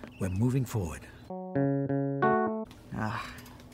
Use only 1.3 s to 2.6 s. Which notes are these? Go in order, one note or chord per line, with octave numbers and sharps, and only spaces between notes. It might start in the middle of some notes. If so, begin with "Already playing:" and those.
Already playing: F#3
C#3
C#3
A3 F#4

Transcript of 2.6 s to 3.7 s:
Ah,